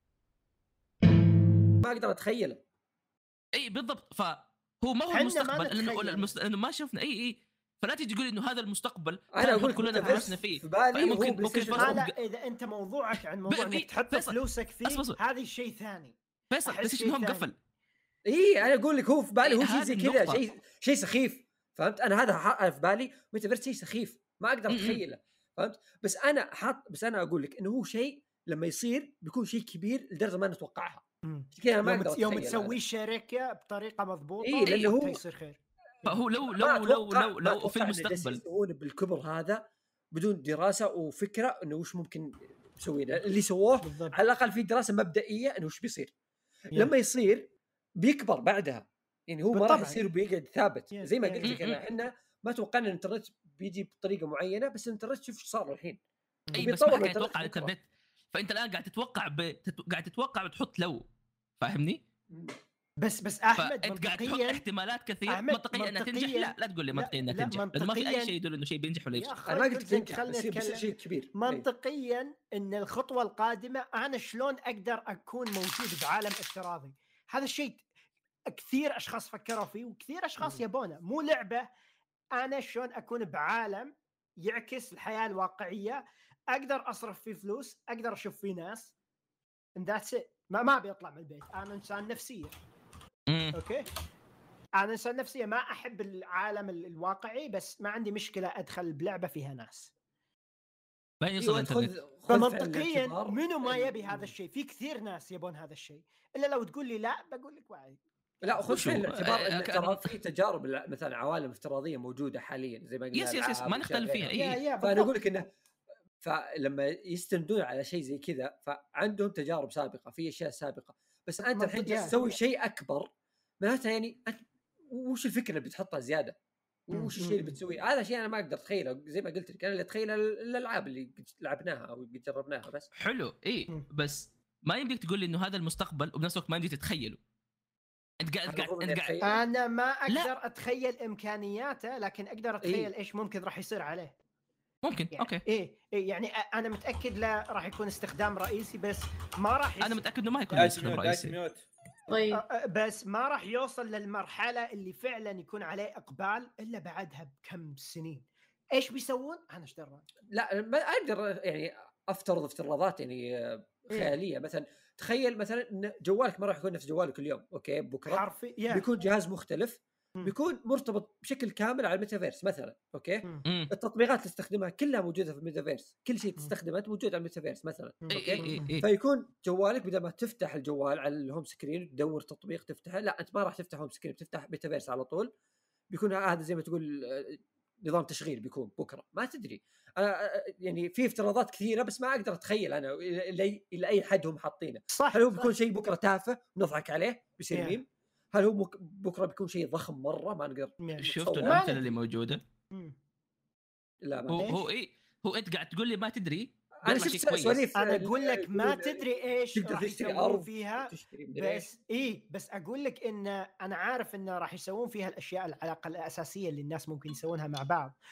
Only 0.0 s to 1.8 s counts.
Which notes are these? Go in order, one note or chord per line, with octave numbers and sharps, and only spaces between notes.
G#2 E3 F3 A3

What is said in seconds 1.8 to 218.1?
ما أقدر أتخيله. اي بالضبط. فهو ما هو حنا ما المستقبل لأنه. المست... لأنه ما شفنا. اي اي فلا تيجي تقول إنه هذا المستقبل أنا أقول لك كلنا درسنا فيه في بالي هو ممكن. لا إذا أنت موضوعك عن موضوع إنك تحط. فلوسك فيه. هذا شيء ثاني فيصل هوم ثاني. قفل إي أنا أقول لك هو في بالي هو شيء زي كذا. شيء شيء سخيف فهمت أنا هذا في بالي ميتافيرس شيء سخيف ما أقدر. أتخيله فهمت بس أنا حاط بس أنا أقول لك إنه هو شيء لما يصير بيكون شيء كبير لدرجة ما نتوقعها كذا ما يوم, يوم تسوي هذا. شركة بطريقة مضبوطة إيه، لأنه هو- وقتها يصير خير فهو لو لو لو لو لو في المستقبل يسوون بالكبر هذا بدون دراسة وفكرة إنه وش ممكن مسوينه اللي سووه بالضبط على الأقل في دراسة مبدئية إنه وش بيصير يا. لما يصير بيكبر بعدها يعني هو ما راح بالطبع. يصير بيقعد ثابت يا. زي ما يا. قلت لك أنا إحنا ما توقعنا الإنترنت بيجي بطريقة معينة بس الإنترنت شوف إيش صار الحين إي بس ما قاعد يتوقع فأنت الآن قاعد تتوقع ب... تت... قاعد تتوقع وتحط لو فاهمني؟ بس بس أحمد فانت قاعد تحط احتمالات كثير أحمد، منطقيا انها تنجح. لا لا تقول لي لا، منطقيا انها لا، تنجح. لأنه ما في أي شيء يدل إنه شيء بينجح ولا يفشل أنا ما قلت خلني بس شيء كبير. إيه. منطقيا إن الخطوة القادمة أنا شلون أقدر أكون موجود بعالم افتراضي؟ هذا الشيء كثير أشخاص فكروا فيه وكثير أشخاص. يبونه. مو لعبة أنا شلون أكون بعالم يعكس الحياة الواقعية. أقدر أصرف فيه فلوس أقدر أشوف فيه ناس and that's it. ما ما ابي اطلع من البيت. أنا إنسان نفسية. أوكي. أنا انسان نفسيه ما أحب العالم ال- الواقعي بس ما عندي مشكلة أدخل بلعبة فيها ناس. فين يوصل أيوة، الإنترنت؟ خذ- خذ في فمنطقيا منو ما إن- يبي هذا الشيء؟ في كثير ناس يبون هذا الشيء. إلا لو تقول لي لا بقول لك واعي لا خذ؟ في الاعتبار آه، ان كان- ترى في تجارب مثلا عوالم افتراضية موجودة حاليا زي ما قلنا yes yes yes ما نختلف فيها. إي. yeah yeah فأنا. أقول لك إنه فلما يستندون على شيء زي كذا فعندهم تجارب سابقة في أشياء سابقة. بس أنت الحين تسوي شيء أكبر معناتها يعني أنت وش الفكرة اللي بتحطها زيادة؟ وش الشيء اللي بتسويه؟ هذا شيء أنا ما أقدر أتخيله زي ما قلت لك أنا اللي أتخيله الألعاب اللي لعبناها أو جربناها بس حلو اي. بس ما يمديك تقول لي إنه هذا المستقبل وبنفس الوقت ما يمديك تتخيله أنت قاعد أنت قاعد أتخيل. أنا ما أقدر لا. أتخيل إمكانياته لكن أقدر أتخيل إيه. إيش ممكن راح يصير عليه ممكن يعني أوكي إيه, إيه يعني أ- أنا متأكد لا راح يكون استخدام رئيسي بس ما راح. أنا متأكد إنه ما يكون استخدام رئيسي mute طيب بس ما راح يوصل للمرحلة اللي فعلا يكون عليه إقبال إلا بعدها بكم سنين إيش بيسوون؟ أنا إيش درى؟ لا ما أقدر يعني أفترض افتراضات يعني إيه. خيالية مثلا تخيل مثلا إن جوالك ما راح يكون نفس جوالك اليوم okay بكرة حرفي بيكون جهاز مختلف. بيكون مرتبط بشكل كامل على الميتافيرس مثلا okay؟ مم. التطبيقات اللي تستخدمها كلها موجودة في الميتافيرس. كل شيء. تستخدمه انت موجود على الميتافيرس مثلا إيه okay؟ إيه إيه إيه. فيكون جوالك بدل ما تفتح الجوال على ال home screen تدور تطبيق تفتحه لا أنت ما راح تفتح home screen بتفتح ميتافيرس على طول. بيكون هذا زي ما تقول آه، نظام تشغيل بيكون بكرة. ما تدري. آه، آه، يعني في افتراضات كثيرة بس ما أقدر أتخيل أنا إلى إلى أي حد هم حاطينه. صح هل هو. بيكون شيء بكرة تافه نضحك عليه؟ بيصير Yeah. ميم. هل هو بك- بكرة بيكون شيء ضخم مرة ما نقدر شفتوا تصور. الأمثلة اللي موجودة مم. لا هو ما إيش؟ هو إيه هو أنت قاعد تقول لي ما تدري أنا شفت. سواليف أنا آه، أقول لك ما تدري إيش تقدر راح يسوون. فيها. بس إيه بس أقول لك إن أنا عارف انه راح يسوون فيها الأشياء العلاقه الأساسية اللي الناس ممكن يسوونها مع بعض